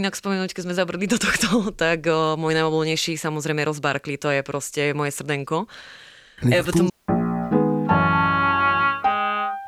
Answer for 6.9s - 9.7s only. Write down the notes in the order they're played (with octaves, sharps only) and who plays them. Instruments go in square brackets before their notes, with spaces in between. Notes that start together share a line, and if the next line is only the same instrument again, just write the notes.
[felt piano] A#1
D#3 G#3 B3
[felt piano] A1 F#2 A5 [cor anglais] C#4
[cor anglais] G#3 [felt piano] G5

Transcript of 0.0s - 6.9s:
inak spomenúť, keď sme zabrali do tohto, tak o, môj najobľúbenejší samozrejme Ross Barkley, to je proste moje srdenko. Everton